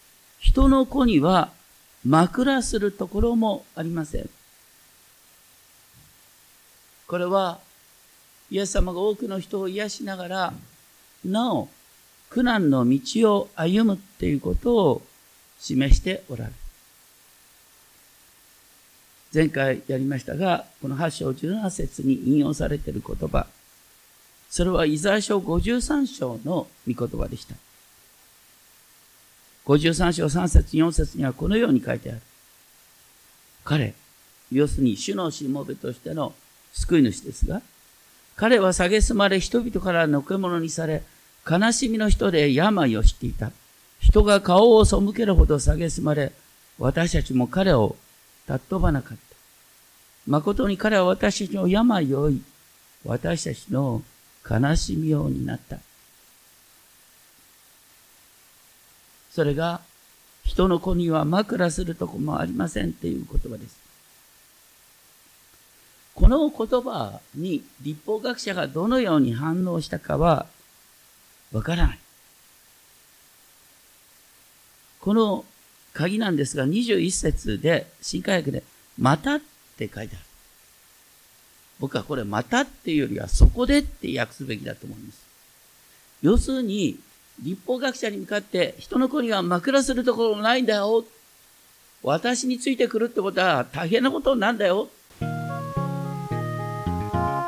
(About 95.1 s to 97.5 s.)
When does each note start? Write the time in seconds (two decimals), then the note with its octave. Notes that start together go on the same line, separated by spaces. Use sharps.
95.21 A#2 D#3 F5
95.49 C#5
95.76 C#3 F3 C#4
96.04 G#4
96.31 A#2 D#3 D#5
96.58 G#4
96.86 F2 G#3
97.00 G#2
97.13 F2 A#2 F4
97.27 C#3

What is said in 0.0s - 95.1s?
人の子には枕するところもありません。これは、イエス様が多くの人を癒しながら、なお、苦難の道を歩むっていうことを示しておられる。前回やりましたが、この8章17節に引用されている言葉、それはイザヤ書53章の御言葉でした。53章3節4節にはこのように書いてある。彼、要するに主のしもべとしての救い主ですが、彼は蔑まれ人々からのけ者にされ、悲しみの人で病を知っていた。人が顔を背けるほど蔑まれ、私たちも彼を尊ばなかった。誠に彼は私たちの病を負い、私たちの悲しみようになった。それが人の子には枕するとこもありませんっていう言葉です。この言葉に立法学者がどのように反応したかはわからない。この 鍵なんですが、21節で、新科学で、またって書いてある。僕はこれ、またっていうよりは、そこでって訳すべきだと思います。要するに、立法学者に向かって、人の子には枕するところもないんだよ。私についてくるってことは大変なことなんだよ